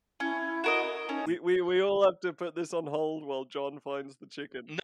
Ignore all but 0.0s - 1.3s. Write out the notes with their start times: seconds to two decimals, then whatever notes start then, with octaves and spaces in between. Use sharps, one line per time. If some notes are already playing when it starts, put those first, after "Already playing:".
0.20 C#4 E4
0.64 F#4 A#4 D#5
1.08 C#4 D#4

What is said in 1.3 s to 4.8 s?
We, we we all have to put this on hold while John finds the chicken.